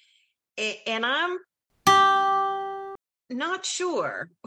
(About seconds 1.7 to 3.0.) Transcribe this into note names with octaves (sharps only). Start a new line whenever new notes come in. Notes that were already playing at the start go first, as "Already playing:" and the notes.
G4